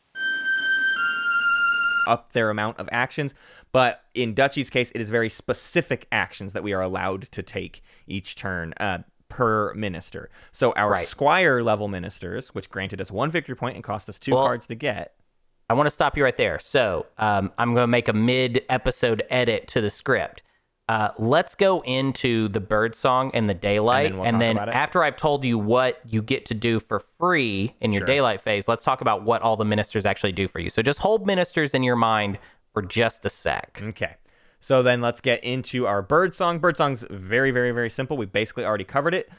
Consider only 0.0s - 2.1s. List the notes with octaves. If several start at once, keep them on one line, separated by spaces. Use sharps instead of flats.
G6
G6
F6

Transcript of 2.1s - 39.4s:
up their amount of actions. But in Duchy's case, it is very specific actions that we are allowed to take each turn. Uh, per minister. So our Right. squire level ministers, which granted us one victory point and cost us two Well- cards to get. I want to stop you right there. So um, I'm going to make a mid episode edit to the script. Uh, let's go into the bird song and the daylight. And then we'll and then after I've told you what you get to do for free in your Sure. daylight phase, let's talk about what all the ministers actually do for you. So just hold ministers in your mind for just a sec. Okay. So then let's get into our bird song. Bird song's very, very, very simple. We basically already covered it.